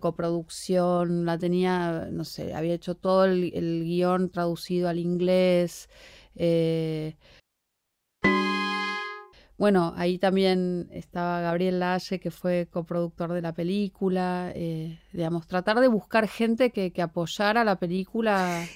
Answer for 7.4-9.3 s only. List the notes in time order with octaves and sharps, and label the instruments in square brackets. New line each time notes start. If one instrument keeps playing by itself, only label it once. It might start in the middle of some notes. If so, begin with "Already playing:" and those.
[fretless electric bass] G3 D4 [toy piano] F#4 [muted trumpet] G#4 [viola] G#5 C6